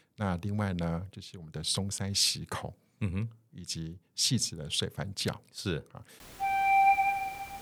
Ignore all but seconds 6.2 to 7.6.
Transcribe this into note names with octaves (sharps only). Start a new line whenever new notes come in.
G5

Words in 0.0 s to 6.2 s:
那另外呢，就是我们的松山溪口，嗯哼，以及细致的水帆脚是啊。